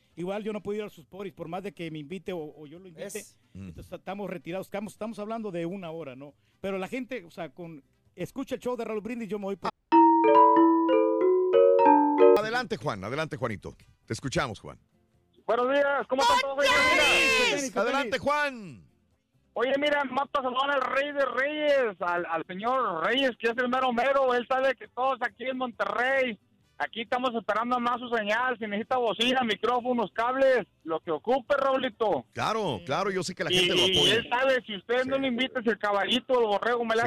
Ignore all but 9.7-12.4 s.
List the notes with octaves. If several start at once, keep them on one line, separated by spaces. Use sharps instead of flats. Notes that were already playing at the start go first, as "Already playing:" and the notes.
E4 A#5
A4 D5
B5
E4
A4 C5
F#4
A#4 C#5
A#5
D4 A5
F#4 A#4 D5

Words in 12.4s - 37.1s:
Adelante, Juan. Adelante, Juanito. Te escuchamos, Juan. Buenos días, ¿cómo están todos? Adelante, Juan. Oye, mira, más saludar al rey de reyes, al, al señor Reyes, que es el mero mero. Él sabe que todos aquí en Monterrey, aquí estamos esperando más su señal. Si necesita bocina, micrófonos, cables, lo que ocupe, Raulito. Claro, claro, yo sé que la Y, gente lo y apoya. él sabe, si usted no le invita, si el caballito, el borrego, me le Sí,